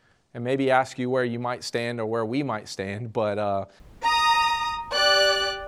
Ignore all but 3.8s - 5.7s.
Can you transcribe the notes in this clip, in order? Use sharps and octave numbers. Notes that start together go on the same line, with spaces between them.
A#5 D#6
G4 D5 F#6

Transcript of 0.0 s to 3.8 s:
and maybe ask you where you might stand or where we might stand, but uh,